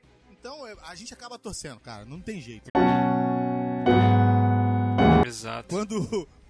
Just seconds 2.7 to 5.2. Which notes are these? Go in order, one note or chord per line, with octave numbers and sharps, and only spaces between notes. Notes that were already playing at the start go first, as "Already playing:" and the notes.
B2 F#3 C#4 F#5 A5
G#2 F#3 B3 F#5
D#2 C#3 E3 G#3 F#5